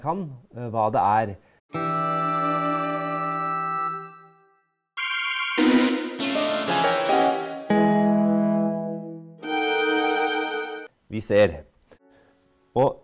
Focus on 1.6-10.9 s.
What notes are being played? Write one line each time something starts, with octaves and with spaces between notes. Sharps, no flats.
E3 D4 G4 D5 E6
C6 C#6 F6 G6 C7 D7
B3 C4 D#4 F4 A#4 B4
A3 C#4 F4
D4 D5 D#5
C#3 E3 F3 C5 G#5
A#4 C#5 G5
C#4 G4 D#5 F#5
E3 G#3
D#4 A4 A#4 F#5 G5